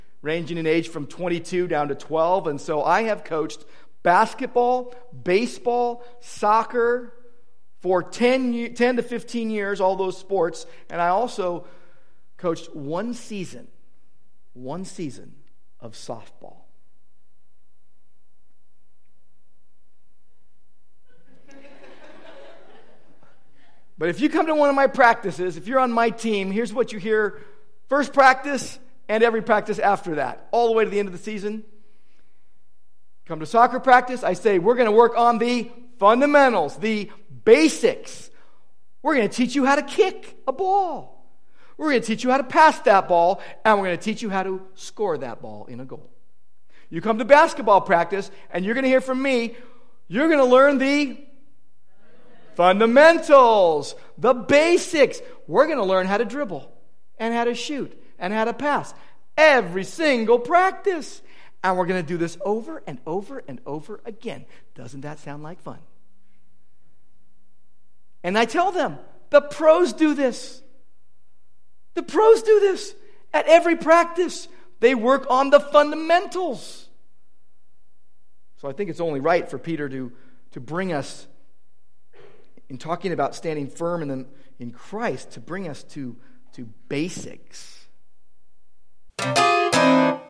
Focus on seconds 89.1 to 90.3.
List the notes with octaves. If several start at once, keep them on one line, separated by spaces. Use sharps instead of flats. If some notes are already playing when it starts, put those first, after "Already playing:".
C3 G3
F4 G4 G#4
E3 C4 D4 D#4